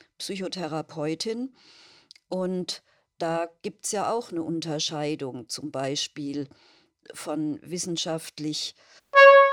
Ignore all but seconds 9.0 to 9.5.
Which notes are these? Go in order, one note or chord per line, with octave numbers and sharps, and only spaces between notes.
C#5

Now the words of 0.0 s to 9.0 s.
Psychotherapeutin und da gibt es ja auch eine Unterscheidung, zum Beispiel von wissenschaftlich